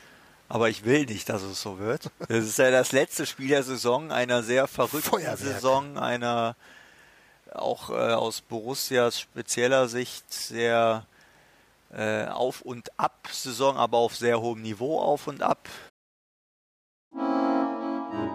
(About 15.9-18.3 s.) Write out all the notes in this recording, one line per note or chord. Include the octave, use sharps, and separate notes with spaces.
A#3 C4 C#4 E4
A#3 C#4 E4
F#2 A#2 G#3 D#4 E4 A#5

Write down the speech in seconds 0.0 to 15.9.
Aber ich will nicht, dass es so wird. Das ist ja das letzte Spiel der Saison, einer sehr verrückten Feuerwerk. Saison, einer auch äh, aus Borussias spezieller Sicht sehr äh, auf und ab Saison, aber auf sehr hohem Niveau auf und ab.